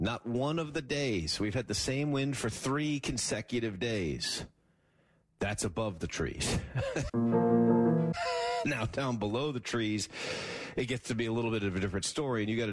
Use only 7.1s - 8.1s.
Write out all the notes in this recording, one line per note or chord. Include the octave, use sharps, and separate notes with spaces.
A#2
F3 A#3
A#2
F3 A#3
E3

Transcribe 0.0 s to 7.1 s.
Not one of the days. We've had the same wind for three consecutive days. That's above the trees.